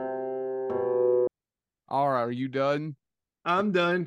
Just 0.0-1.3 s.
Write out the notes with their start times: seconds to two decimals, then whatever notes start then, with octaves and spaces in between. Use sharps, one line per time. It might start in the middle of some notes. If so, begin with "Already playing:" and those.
Already playing: C3
0.70 B2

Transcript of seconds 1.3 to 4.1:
all right, are you done? I'm done.